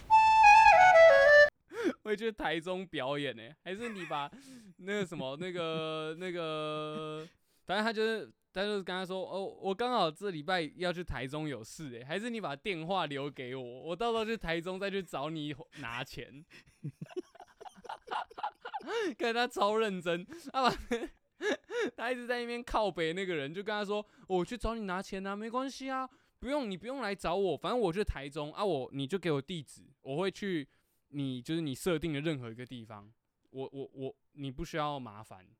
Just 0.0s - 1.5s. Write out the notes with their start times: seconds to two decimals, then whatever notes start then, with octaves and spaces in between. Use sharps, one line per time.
0.11 A5
0.44 G#5
0.54 A5
0.65 G#5
0.72 E5
0.77 F#5
0.94 E5
1.10 C#5
1.26 D5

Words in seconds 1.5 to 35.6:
会去台中表演呢、还是你把那个什么那个那个，反正他就是他就是跟他说，哦，我刚好这礼拜要去台中有事诶、还是你把电话留给我，我到时候去台中再去找你拿钱。看他超认真，他把他一直在那边靠北，那个人就跟他说，我去找你拿钱啊，没关系啊，不用你不用来找我，反正我去台中啊，我你就给我地址，我会去你就是你设定的任何一个地方，我我我你不需要麻烦，